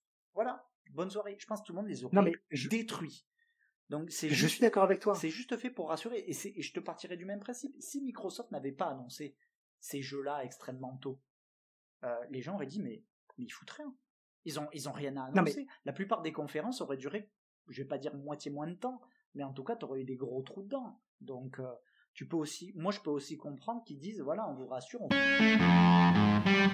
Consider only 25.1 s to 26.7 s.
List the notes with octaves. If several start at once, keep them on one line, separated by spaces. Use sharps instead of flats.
C#4
A3
F2
G#2
G3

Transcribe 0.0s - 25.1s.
voilà, bonne soirée. Je pense que tout le monde les aurait non, mais je... détruits. Donc c'est je suis d'accord avec toi. C'est juste fait pour rassurer et, et, je te partirai du même principe. Si Microsoft n'avait pas annoncé ces jeux-là extrêmement tôt, euh, les gens auraient dit mais, mais ils foutent rien. Ils ont ils ont rien à annoncer. La plupart des conférences auraient duré, je vais pas dire moitié moins de temps, mais en tout cas tu aurais eu des gros trous dedans. Donc euh, tu peux aussi, moi je peux aussi comprendre qu'ils disent voilà on vous rassure on